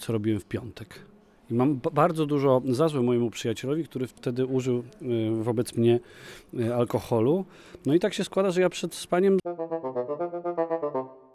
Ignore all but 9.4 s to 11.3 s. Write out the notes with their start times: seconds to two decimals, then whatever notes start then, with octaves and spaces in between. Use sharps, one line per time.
9.46 F3
9.58 E3
9.71 E3
9.83 C3
9.95 B2
10.08 D3
10.20 F3
10.32 F3
10.45 F3
10.57 E3
10.70 E3
10.82 D3
10.94 C3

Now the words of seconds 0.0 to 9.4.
co robiłem w piątek. Mam ba- bardzo dużo za złe mojemu przyjacielowi, który wtedy użył y, wobec mnie y, alkoholu. No i tak się składa, że ja przed spaniem